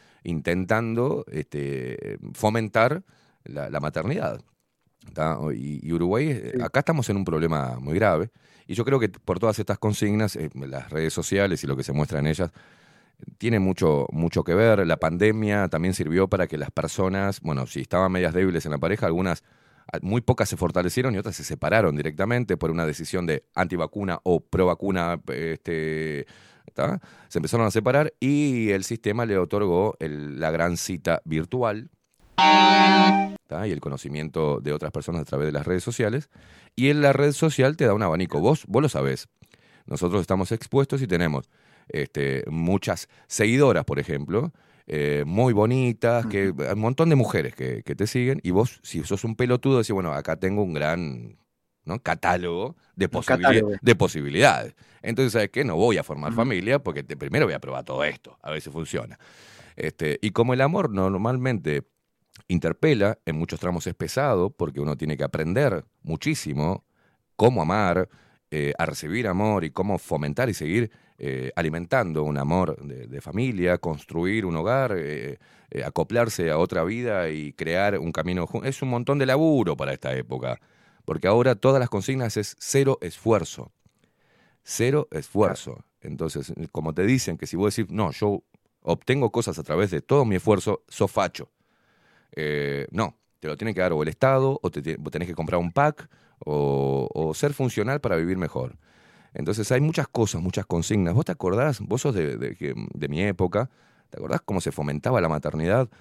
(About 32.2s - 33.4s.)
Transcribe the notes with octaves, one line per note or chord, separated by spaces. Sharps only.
F#3 G3 D#4 D#5 G5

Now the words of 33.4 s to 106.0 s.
y el conocimiento de otras personas a través de las redes sociales. Y en la red social te da un abanico. Vos, vos lo sabés. Nosotros estamos expuestos y tenemos este, muchas seguidoras, por ejemplo, eh, muy bonitas, que un montón de mujeres que, que te siguen, y vos, si sos un pelotudo, decís, bueno, acá tengo un gran ¿no? catálogo, de, posibili- catálogo. de posibilidades. Entonces, ¿sabes qué? No voy a formar familia porque te- primero voy a probar todo esto, a ver si funciona. Este, y como el amor normalmente interpela, en muchos tramos es pesado, porque uno tiene que aprender muchísimo cómo amar, eh, a recibir amor y cómo fomentar y seguir eh, alimentando un amor de, de familia, construir un hogar, eh, eh, acoplarse a otra vida y crear un camino. Es un montón de laburo para esta época, porque ahora todas las consignas es cero esfuerzo. Cero esfuerzo. Entonces, como te dicen que si vos decís, no, yo obtengo cosas a través de todo mi esfuerzo, sos facho. Eh, no, te lo tiene que dar o el Estado, o te, tenés que comprar un pack, o, o ser funcional para vivir mejor. Entonces hay muchas cosas, muchas consignas. ¿Vos te acordás? Vos sos de, de de mi época. ¿Te acordás cómo se fomentaba la maternidad?